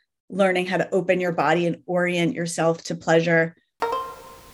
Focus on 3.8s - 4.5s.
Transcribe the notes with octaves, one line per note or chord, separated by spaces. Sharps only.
A#4
C5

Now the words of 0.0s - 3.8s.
learning how to open your body and orient yourself to pleasure